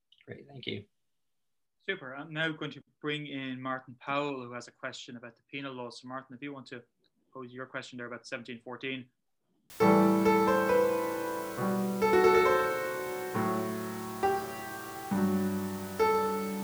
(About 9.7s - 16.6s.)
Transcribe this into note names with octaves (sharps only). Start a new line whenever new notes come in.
A2 E3 G3 A4
A4
C5
B4
B2 G3
A4
F#4
A4
A4
C5
A2 F#3
G4
G2 F#3
A4